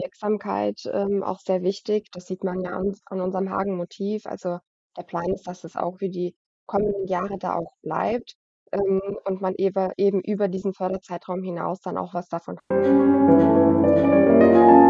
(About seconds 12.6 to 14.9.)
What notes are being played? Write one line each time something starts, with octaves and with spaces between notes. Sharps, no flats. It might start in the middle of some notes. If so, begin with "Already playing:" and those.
G3 C5
C#4
C#4
C#4
E3
A3
E3
E3
E3 D5
C#4
D5
G3 C#5
A#3 E5
F4 D#5
F4 G#5
C#4 A5